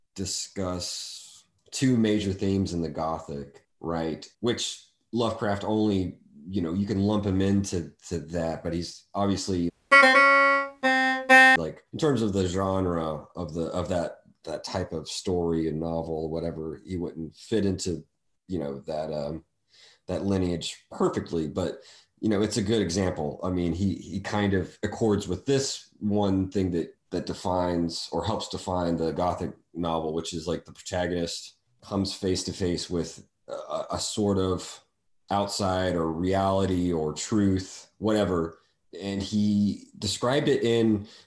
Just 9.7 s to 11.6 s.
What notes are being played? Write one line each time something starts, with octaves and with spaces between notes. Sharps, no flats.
C#4
C4
C#4
C4
C4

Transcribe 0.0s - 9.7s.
discuss two major themes in the Gothic, right? Which Lovecraft only, you know, you can lump him into to that, but he's obviously